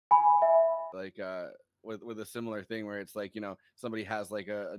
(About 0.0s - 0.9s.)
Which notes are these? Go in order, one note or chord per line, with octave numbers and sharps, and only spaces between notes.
G#5 B5
E5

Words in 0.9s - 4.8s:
Like uh, with with a similar thing where it's like you know somebody has like a, a